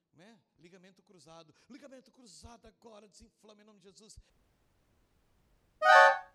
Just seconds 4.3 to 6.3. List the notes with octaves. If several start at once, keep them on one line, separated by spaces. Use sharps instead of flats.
C#5 D#5 F#5 G5 A5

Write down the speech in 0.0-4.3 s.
né? Ligamento cruzado. Ligamento cruzado agora, desinflama em nome de Jesus.